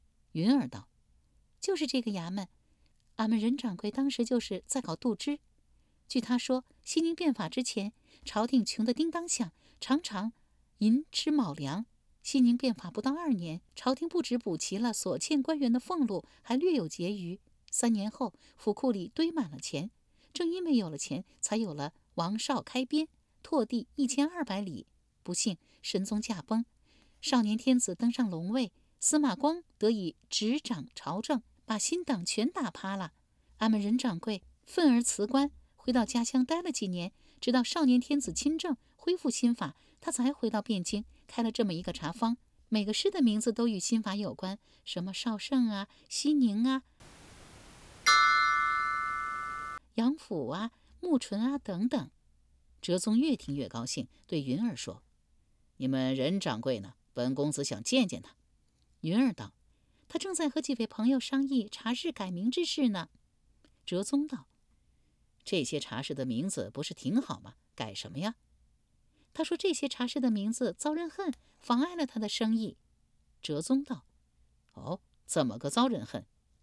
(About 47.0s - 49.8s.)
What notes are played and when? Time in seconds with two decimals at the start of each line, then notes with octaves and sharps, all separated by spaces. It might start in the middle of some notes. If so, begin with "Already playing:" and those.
48.06 D6 E6 F#6 A6 C7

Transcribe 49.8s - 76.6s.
杨府啊、穆淳啊等等。哲宗越听越高兴，对云儿说：“你们任掌柜呢？本公子想见见他。”云儿道：“他正在和几位朋友商议茶室改名之事呢。”哲宗道：“这些茶室的名字不是挺好吗？改什么呀？”他说：“这些茶室的名字遭人恨，妨碍了他的生意。”哲宗道：“哦，怎么个遭人恨？